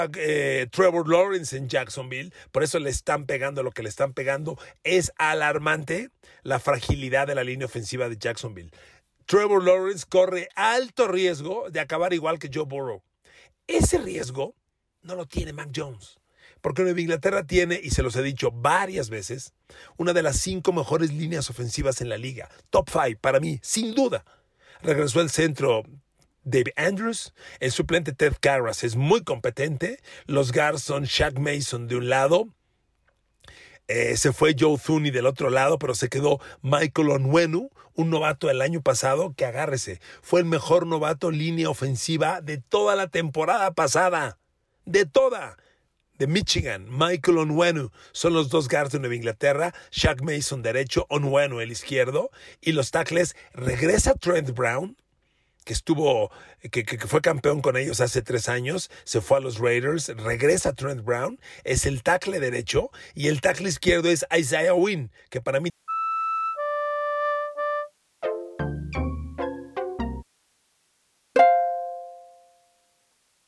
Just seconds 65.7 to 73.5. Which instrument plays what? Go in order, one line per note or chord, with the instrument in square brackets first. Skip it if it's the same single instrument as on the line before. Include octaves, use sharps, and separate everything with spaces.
[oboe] E6
D5
D5
[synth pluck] F4 A4 C5 D#5 E5
D2 D3 F3 G6
D#2 B2 C4 C#6 D7
C#4 F4 B4 C5 A5 G#6
F#4 G4 C5 F#5
C2 A#3 A#5
[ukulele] C5 F5